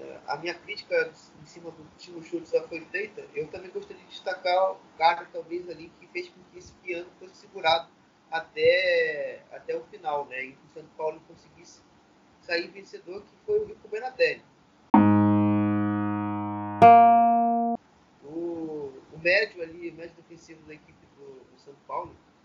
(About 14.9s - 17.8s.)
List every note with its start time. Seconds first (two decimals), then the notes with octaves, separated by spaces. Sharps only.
14.94 G#2
16.82 A#3